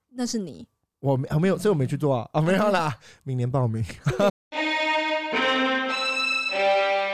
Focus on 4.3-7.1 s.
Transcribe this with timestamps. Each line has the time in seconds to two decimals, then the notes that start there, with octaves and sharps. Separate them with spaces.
4.53 D#4
5.32 C4
5.89 E6
6.53 G3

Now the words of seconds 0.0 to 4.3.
那是你，我没啊没有，所以我没去做啊啊没有啦，明年报名。